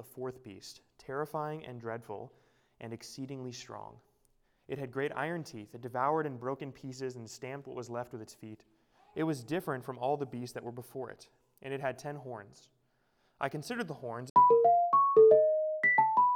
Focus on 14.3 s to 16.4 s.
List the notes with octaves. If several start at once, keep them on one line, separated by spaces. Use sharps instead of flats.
B5
A#4
F5
C#6
A4
D#5
B6
A5
B5